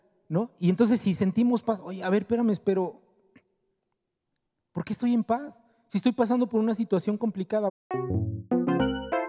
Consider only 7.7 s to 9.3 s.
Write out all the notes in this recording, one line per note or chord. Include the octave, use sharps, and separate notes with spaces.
C3 F#4
F#2 A2
F3 B3
C#3 F3 B3 F4 C5
C#2 C4 A#4 F#6
E4 F4 A4 C5 C7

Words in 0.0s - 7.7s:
¿no? Y entonces si sentimos paz, oye, a ver, espérame, pero ¿por qué estoy en paz? Si estoy pasando por una situación complicada,